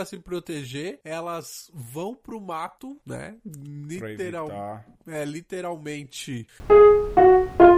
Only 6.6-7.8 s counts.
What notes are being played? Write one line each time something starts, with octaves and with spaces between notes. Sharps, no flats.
G#4
F#4
F4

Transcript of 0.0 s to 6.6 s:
se proteger, elas vão pro mato, né? Literal, é literalmente